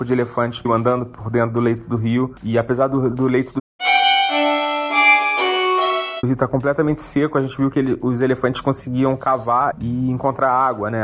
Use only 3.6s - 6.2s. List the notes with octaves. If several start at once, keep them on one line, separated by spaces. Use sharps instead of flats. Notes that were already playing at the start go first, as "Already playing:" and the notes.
F#5 G5
D4 E5
G#4 D6
F#4
E5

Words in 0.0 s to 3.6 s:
de elefantes andando por dentro do leito do rio e apesar do, do leito do